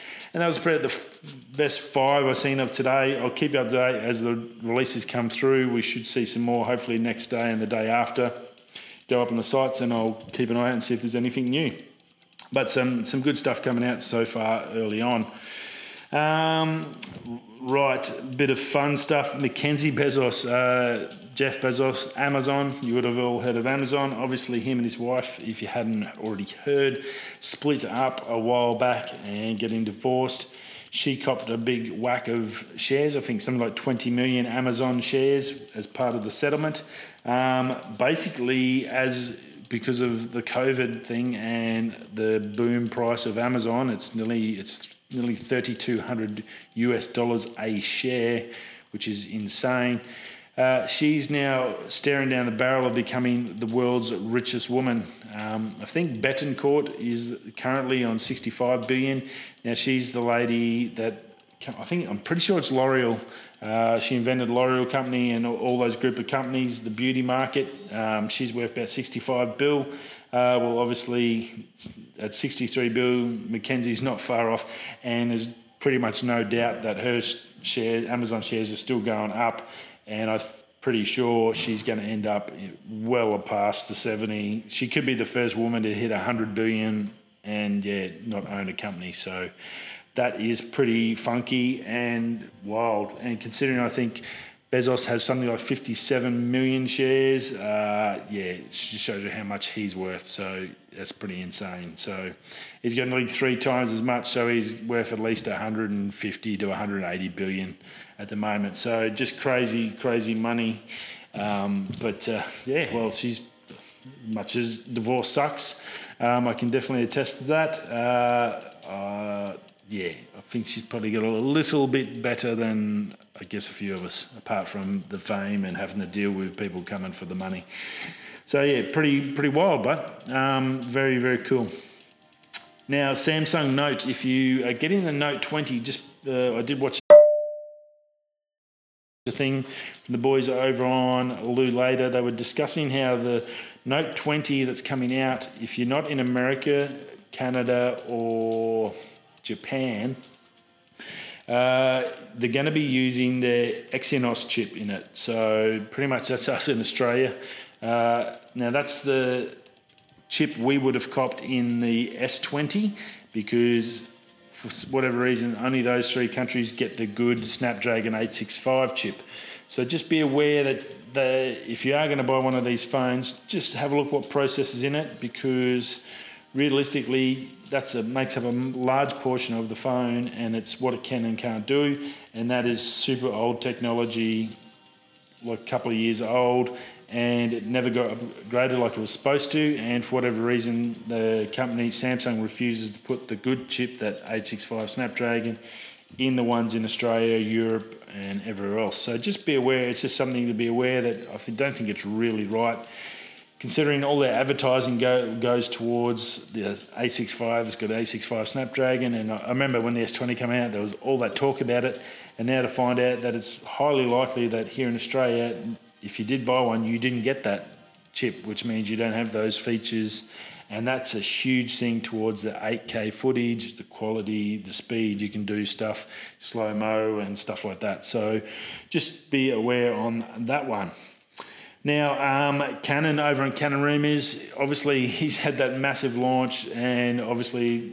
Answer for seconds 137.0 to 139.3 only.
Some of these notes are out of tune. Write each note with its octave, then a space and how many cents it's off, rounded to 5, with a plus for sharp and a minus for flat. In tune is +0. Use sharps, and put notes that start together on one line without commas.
D5 +30